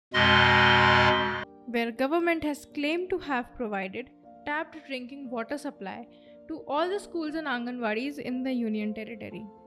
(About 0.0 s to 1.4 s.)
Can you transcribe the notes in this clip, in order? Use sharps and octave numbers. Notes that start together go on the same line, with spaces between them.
F2 B2 G#3 D#5 C6